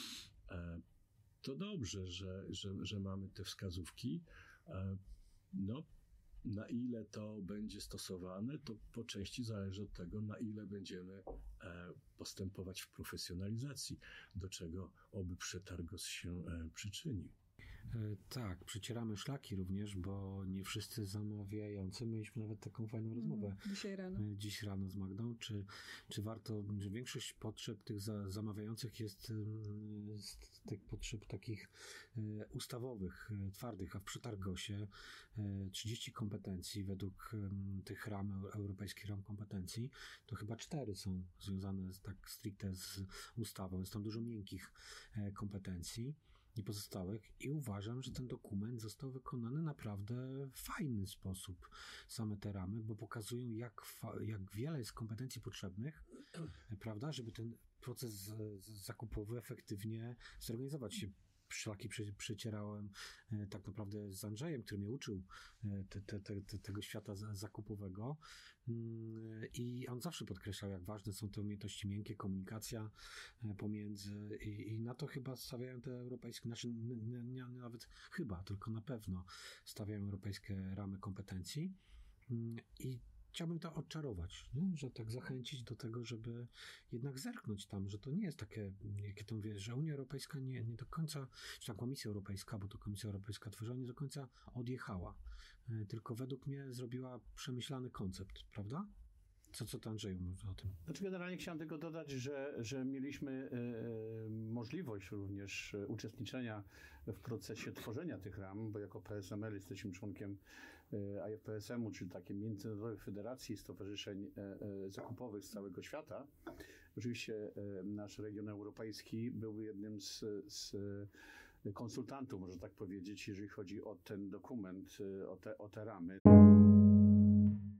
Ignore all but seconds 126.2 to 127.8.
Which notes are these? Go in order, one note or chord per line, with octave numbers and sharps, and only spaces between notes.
G2 G#3